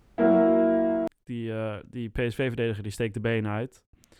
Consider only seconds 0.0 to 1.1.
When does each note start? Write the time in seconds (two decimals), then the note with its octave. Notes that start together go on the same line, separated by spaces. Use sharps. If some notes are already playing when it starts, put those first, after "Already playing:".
0.18 F#3 A#3 E4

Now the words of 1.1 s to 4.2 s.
Die, uh, die PSV-verdediger die steekt de benen uit.